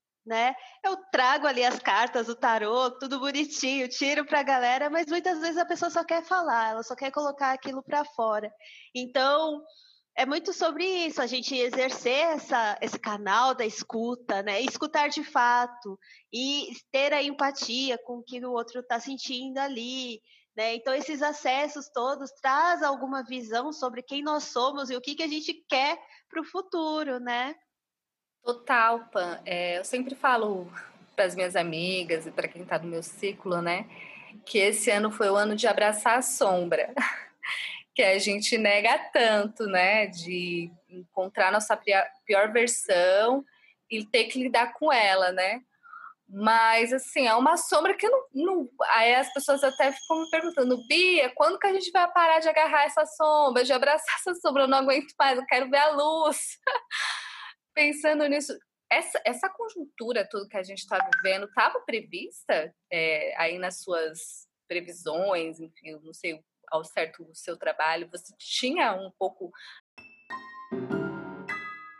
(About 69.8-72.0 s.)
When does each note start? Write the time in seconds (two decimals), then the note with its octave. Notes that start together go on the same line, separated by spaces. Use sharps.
69.98 E7
70.30 C6 A#6
70.71 B1 C3 F#3
70.90 C2 F#2 D3 G3 E4 F6
71.48 D#6 G#6 B6 E7